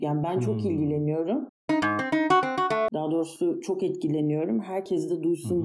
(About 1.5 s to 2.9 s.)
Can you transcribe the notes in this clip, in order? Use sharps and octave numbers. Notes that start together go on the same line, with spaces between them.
D#4
G#2
C4
D#4
F#4
C4
F#4
A3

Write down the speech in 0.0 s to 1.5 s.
Yani ben çok Hmm. ilgileniyorum.